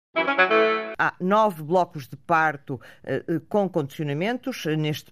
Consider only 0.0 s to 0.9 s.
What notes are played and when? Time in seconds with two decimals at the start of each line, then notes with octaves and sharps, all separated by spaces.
0.15 F#2 E3 E4
0.26 C#4
0.38 F#3
0.49 A2 E3 A3